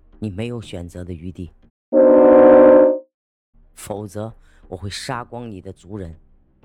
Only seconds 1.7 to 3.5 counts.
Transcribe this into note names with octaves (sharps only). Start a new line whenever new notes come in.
B3 D4 D#4 F#4 C5